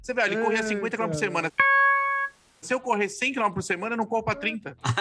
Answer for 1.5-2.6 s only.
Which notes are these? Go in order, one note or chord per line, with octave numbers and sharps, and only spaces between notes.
C#5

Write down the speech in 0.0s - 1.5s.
Você vê, ele é, corria 50 km por semana.